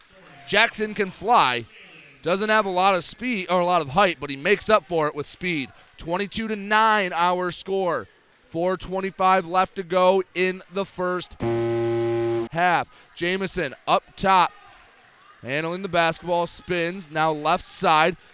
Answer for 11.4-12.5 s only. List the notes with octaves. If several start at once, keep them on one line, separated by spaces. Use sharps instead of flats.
A#2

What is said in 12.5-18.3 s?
half. Jamison up top, handling the basketball, spins. Now left side,